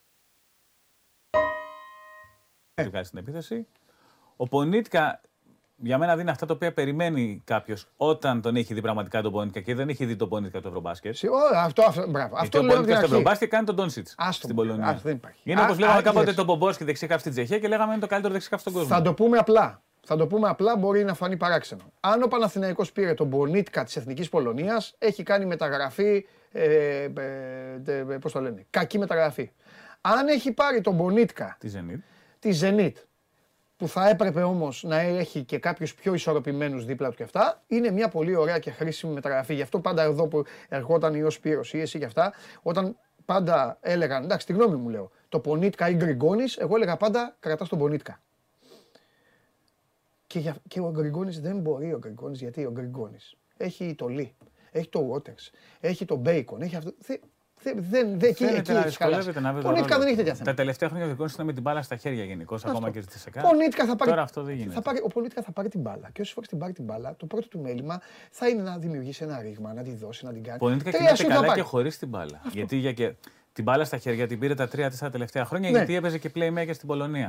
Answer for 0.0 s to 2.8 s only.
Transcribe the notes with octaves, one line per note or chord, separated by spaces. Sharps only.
D#5 B5 C6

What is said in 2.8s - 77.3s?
να του κάνει στην επίθεση. Ο Πονίτκα για μένα δίνει αυτά τα οποία περιμένει κάποιος όταν τον έχει δει πραγματικά τον Πονίτκα και δεν έχει δει τον Πονίτκα το Ευρωμπάσκετ. Συ- ω, Αυτό, αυτό, μπράβο. Γιατί Αυτό ο λέω από την Πονίτκα στο αρχή. Ευρωμπάσκετ κάνει τον Ντόνσιτ Άστο στην μου. Πολωνία. Άστο, δεν υπάρχει. Είναι Α, όπως α, λέγαμε κάποτε είδες. τον Μπομπόσκι δεξί χάφ στην Τσεχία και λέγαμε είναι το καλύτερο δεξί χάφ στον κόσμο. Θα το πούμε απλά. Θα το πούμε απλά, μπορεί να φανεί παράξενο. Αν ο Παναθηναϊκός πήρε τον Μπονίτκα της Εθνικής Πολωνίας, έχει κάνει μεταγραφή. Ε, ε, ε, Πώς το λένε, κακή μεταγραφή. Αν έχει πάρει τον Μπονίτκα Τη Zenit. Τη Zenit, που θα έπρεπε όμως να έχει και κάποιους πιο ισορροπημένους δίπλα του και αυτά, είναι μια πολύ ωραία και χρήσιμη μεταγραφή. Γι' αυτό πάντα εδώ που ερχόταν η ω Σπύρος ή εσύ και αυτά, όταν πάντα έλεγαν, εντάξει, τη γνώμη μου λέω, το Πονίτκα ή Γκριγκόνης, εγώ έλεγα πάντα κρατάς τον Πονίτκα. Και, για, και ο Γκριγκόνης δεν μπορεί ο Γκριγκόνης, γιατί ο Γκριγκόνης έχει το Λί, έχει το Waters, έχει το Μπέικον, έχει αυτό. Θε, θε, δεν, δεν, εκεί, εκεί Φαίνεται να έχεις χαλάσει. δυσκολεύεται να βρει τον Πονίτκα ρόλο δεν έχει του. τέτοια Τα θέματα. τελευταία χρόνια ο Γρηγόνη ήταν με την μπάλα στα χέρια γενικώς, ακόμα και στη ΣΕΚΑ. Πονίτκα θα πάρει. Τώρα αυτό δεν γίνεται. Θα πάρει, ο Πονίτκα θα πάρει την μπάλα. Και όσε φορέ την πάρει την μπάλα, το πρώτο του μέλημα θα είναι να δημιουργήσει ένα ρήγμα, να τη δώσει, να την κάνει. Πονίτικα Τρία κινείται σουτ θα καλά πάρει. και χωρίς την μπάλα. Γιατί για και την μπάλα στα χέρια την πήρε τα τρία-τέσσερα τελευταία χρόνια Ναι. γιατί έπαιζε και playmaker στην Πολωνία.